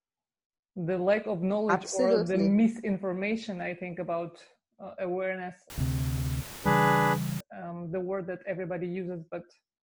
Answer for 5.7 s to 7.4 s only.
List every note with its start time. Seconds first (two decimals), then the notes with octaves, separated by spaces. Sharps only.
5.78 D2 C3
6.65 C#3 E3 G3 D4 G#4 B4